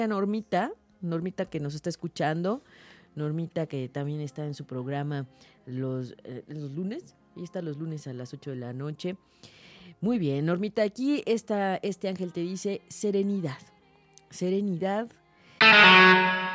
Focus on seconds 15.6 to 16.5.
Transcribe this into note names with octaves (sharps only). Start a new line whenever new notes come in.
A3
G#3
F#3